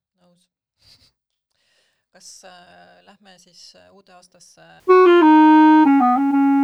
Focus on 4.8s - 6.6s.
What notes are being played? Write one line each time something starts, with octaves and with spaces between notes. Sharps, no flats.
F#4
F4
D#4
C#4
B3
C#4
C#4